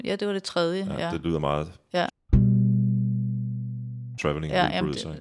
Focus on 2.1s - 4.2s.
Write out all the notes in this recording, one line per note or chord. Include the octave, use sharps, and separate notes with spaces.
B2 G3